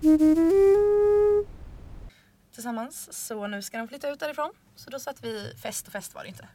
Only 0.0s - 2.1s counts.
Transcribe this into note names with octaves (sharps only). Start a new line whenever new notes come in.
D#4
D#4
E4
G4
G#4